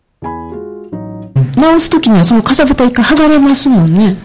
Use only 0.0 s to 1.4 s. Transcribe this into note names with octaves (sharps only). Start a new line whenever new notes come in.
E2 G#4 G#5 B5
G#3 F4 F#4 G#4
A1 F#3 D#4